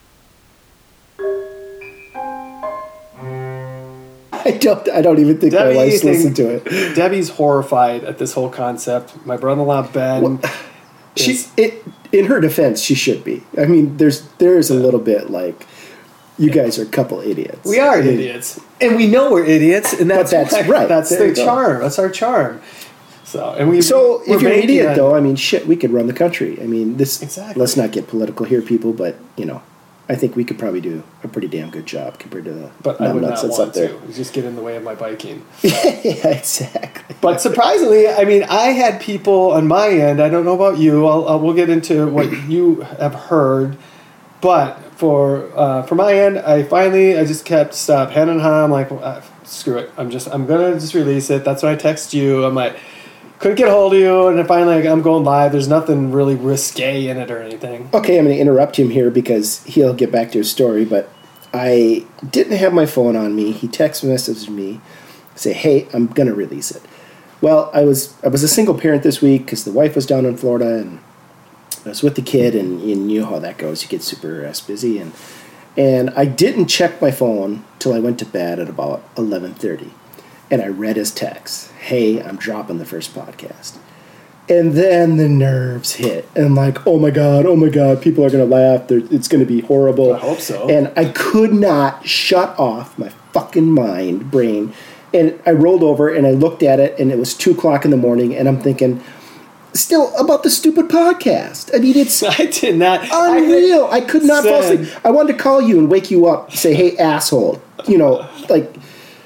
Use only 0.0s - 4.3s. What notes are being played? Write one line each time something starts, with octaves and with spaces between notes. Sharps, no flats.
G4 D#5 G#6
D7 D#7
C4 G5 G#5
D#5 C6
C3